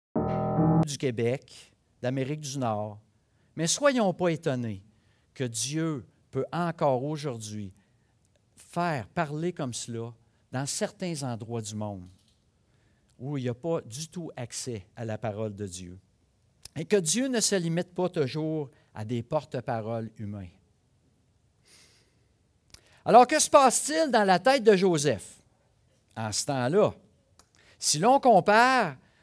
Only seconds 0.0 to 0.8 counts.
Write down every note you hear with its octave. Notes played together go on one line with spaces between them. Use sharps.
E1
E2 D#3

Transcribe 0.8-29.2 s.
du Québec, d'Amérique du Nord. Mais soyons pas étonnés que Dieu peut encore aujourd'hui faire parler comme cela dans certains endroits du monde où il n'y a pas du tout accès à la parole de Dieu. Et que Dieu ne se limite pas toujours à des porte-paroles humains. Alors, que se passe-t-il dans la tête de Joseph? En ce temps-là? Si l'on compare